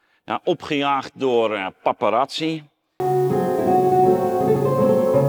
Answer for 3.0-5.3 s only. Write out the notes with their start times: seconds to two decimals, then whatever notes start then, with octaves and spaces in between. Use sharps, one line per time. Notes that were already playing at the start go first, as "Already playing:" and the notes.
Already playing: C#3 F#4
3.29 F#3 A3 C4 G#4
3.58 E4
3.66 C#3 F#4
3.92 F#4
4.03 F#3 A3 C4
4.15 F#4
4.40 C#3 G#4
4.48 A4
4.55 G#4
4.65 C5
4.77 F#3 A3 C4
4.89 A4
5.14 C#3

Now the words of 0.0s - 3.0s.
Ja, opgejaagd door uh, paparazzi.